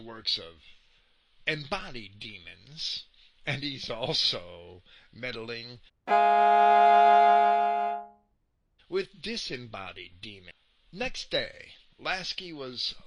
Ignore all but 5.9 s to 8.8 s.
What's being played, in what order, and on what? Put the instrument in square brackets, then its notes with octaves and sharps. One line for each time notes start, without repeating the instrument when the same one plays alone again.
[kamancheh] G#3 F5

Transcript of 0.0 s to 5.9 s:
works of embodied demons, and he's also meddling